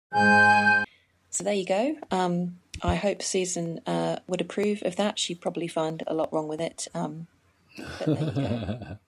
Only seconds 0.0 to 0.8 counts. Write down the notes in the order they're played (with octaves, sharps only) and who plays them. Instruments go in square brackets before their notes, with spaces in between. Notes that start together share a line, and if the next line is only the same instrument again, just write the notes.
[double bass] G#2 G#3 [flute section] G#5 G6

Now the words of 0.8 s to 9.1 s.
So there you go. Um, I hope Susan uh, would approve of that. She'd probably find a lot wrong with it. Um, but there you go.